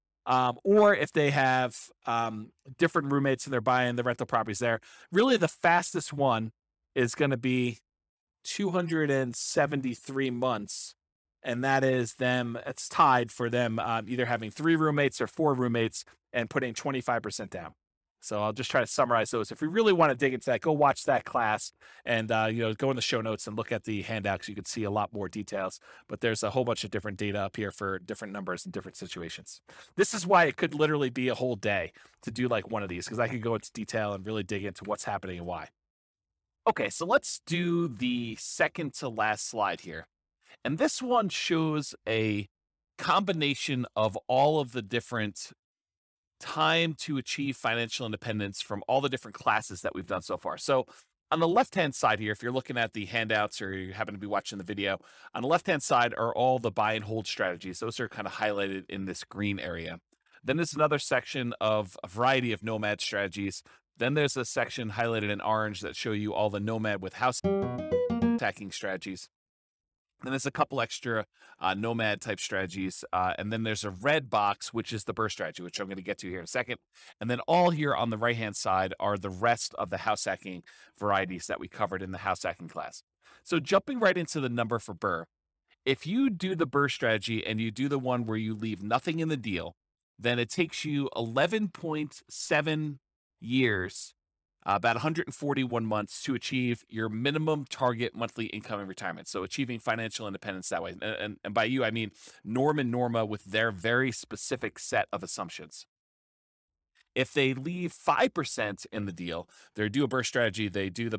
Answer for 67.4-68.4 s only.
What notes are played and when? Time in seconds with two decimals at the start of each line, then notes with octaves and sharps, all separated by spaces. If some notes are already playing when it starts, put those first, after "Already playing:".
67.44 G3
67.62 B2
67.78 D#4
67.92 B4
68.10 A#3
68.22 A#3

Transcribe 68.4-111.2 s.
hacking strategies. Then there's a couple extra uh, nomad type strategies. Uh, and then there's a red box, which is the BRRRR strategy, which I'm going to get to here in a second. And then all here on the right hand side are the rest of the house hacking varieties that we covered in the house hacking class. So jumping right into the number for BRRRR, if you do the BRRRR strategy and you do the one where you leave nothing in the deal, then it takes you 11.7 years uh, about 141 months to achieve your minimum target monthly income in retirement. So achieving financial independence that way. And, and, and by you, I mean Norm and Norma with their very specific set of assumptions. If they leave 5% in the deal, they do a BRRRR strategy, they do the